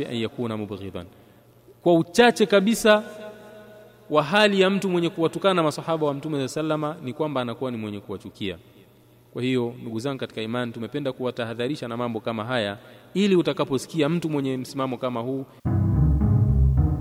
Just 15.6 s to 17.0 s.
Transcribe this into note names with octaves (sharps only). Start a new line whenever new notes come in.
G2 B2 E3
C#2 D3 D#3
A#1 G#2 C3 G#3
C2
E2 D3 D#3